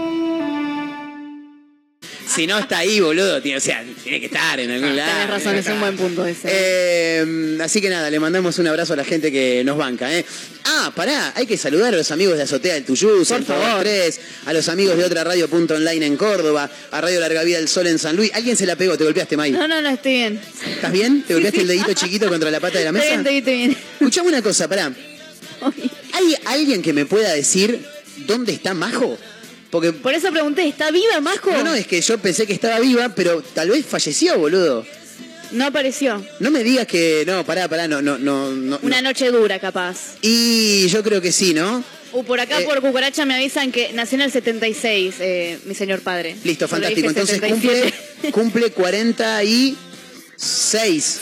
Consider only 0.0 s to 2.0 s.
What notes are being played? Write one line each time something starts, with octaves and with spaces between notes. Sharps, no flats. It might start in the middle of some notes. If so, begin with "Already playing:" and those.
Already playing: E4
D4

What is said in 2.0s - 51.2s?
Si no está ahí, boludo, tiene, o sea, tiene que estar en algún lado. Tenés razón, es un buen punto ese. Eh, así que nada, le mandamos un abrazo a la gente que nos banca. ¿eh? Ah, pará, hay que saludar a los amigos de Azotea del Tuyú, Por favor. 102.3, a los amigos de otra radio punto online en Córdoba, a Radio Larga Vida del Sol en San Luis. ¿Alguien se la pegó? ¿Te golpeaste, May? No, no, no, estoy bien. ¿Estás bien? ¿Te golpeaste el dedito chiquito contra la pata de la Estoy bien, mesa? estoy bien, estoy Escuchame una cosa, pará. ¿Hay alguien que me pueda decir dónde está Majo? Porque. Por eso pregunté, ¿está viva Majo? no, no, es que yo pensé que estaba viva, pero tal vez falleció, boludo. No apareció. No me digas que no, pará, pará, no, no, no, no. Una no. noche dura, capaz. Y yo creo que sí, ¿no? Uh, por acá, Eh, por Cucaracha, me avisan que nació en el 76, eh, mi señor padre. Listo, fantástico. Entonces 77. cumple, cumple 46.